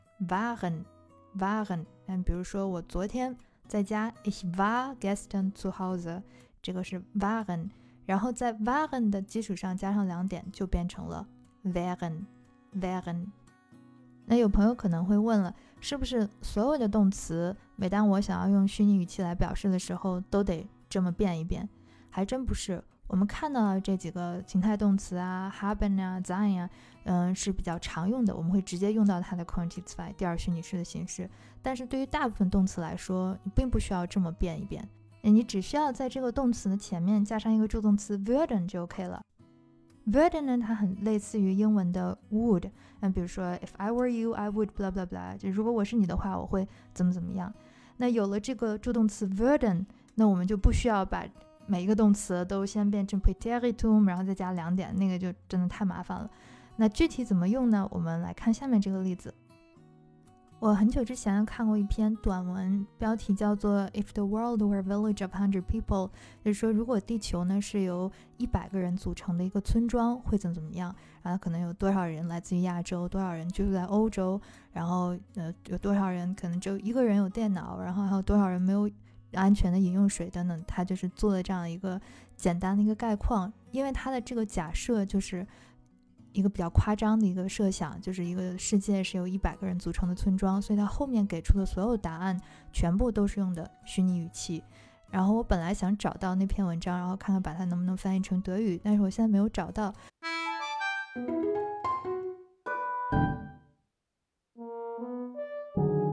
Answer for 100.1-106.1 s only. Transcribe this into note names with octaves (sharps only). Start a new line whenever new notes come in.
E4
A5
D5
G5
B3
E4
G#4
G#5
C6
F#4
B4 D5
E1 D3 G5
A#3
B3
D5
D3 D#3 F#3 G#4